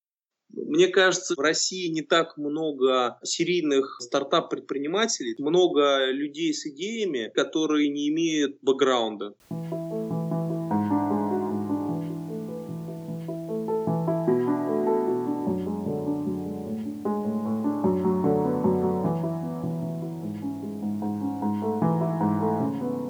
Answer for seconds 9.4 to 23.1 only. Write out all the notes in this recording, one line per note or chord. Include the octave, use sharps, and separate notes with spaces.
E3
E4
A3
E3
E3
E4
G#2
D4
G#3
F#4
G#2
D4
E3
E4
A3
B4
E3
E4
E3
E4
A3
A4
E3
E4
B2
D4
A3
A4
B2
D4
F#2
G#3
D3
D4
F#2
G#3
A2
D4
G#3
A2
A2
D4
F#2
F#3
D3
B3
F#2
F#3
E3
E4
B3
E3
E3
E4
G#2
C#4
G#3
G#2
G#2
C#4
G#2
A3
E3
E4
G#2
A3
C#3
B3